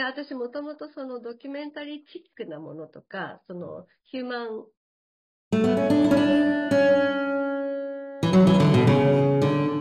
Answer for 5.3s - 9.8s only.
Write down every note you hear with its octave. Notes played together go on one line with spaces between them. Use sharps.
A3
B3
C#4
D4
E4
C#4
D4
C#4
E3
F#3
E3
D3
B2
C#3
D3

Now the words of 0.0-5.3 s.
私もともとそのドキュメンタリーチックなものとか、そのヒューマン